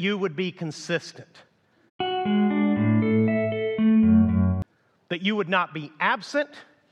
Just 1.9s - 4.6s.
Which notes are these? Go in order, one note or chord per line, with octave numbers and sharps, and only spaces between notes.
F#4
G#3
D4
A2
A4
E5
A4
A3
F#2
F#2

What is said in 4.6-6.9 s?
that you would not be absent,